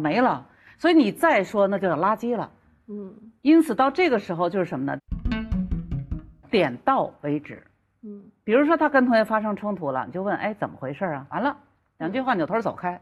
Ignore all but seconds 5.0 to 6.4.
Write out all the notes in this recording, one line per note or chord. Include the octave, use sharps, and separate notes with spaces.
A3
B3
A3
F#3
E3
C#3
D#3